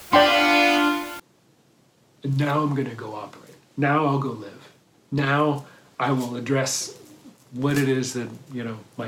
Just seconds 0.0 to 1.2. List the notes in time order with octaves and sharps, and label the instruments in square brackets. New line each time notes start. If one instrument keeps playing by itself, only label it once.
[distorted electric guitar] B3 [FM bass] D4 [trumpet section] F4 [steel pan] D5 G5 C6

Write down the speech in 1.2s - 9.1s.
And now I'm going to go operate. Now I'll go live. Now I will address what it is that you know my